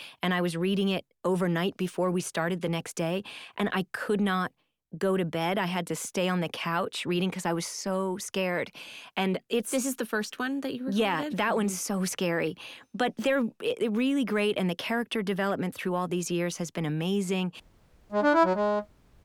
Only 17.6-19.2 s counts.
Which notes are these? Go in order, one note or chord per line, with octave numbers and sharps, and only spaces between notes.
G#3
D4
E4
F#3
G#3